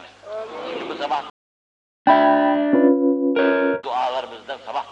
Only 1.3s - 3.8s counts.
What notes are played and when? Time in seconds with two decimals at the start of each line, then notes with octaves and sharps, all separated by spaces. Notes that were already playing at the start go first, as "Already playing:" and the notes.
2.07 D4 E5 G5 B5
2.73 C#4 F4 B4
3.36 A#4 C#5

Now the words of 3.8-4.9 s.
dualarımızda, sabah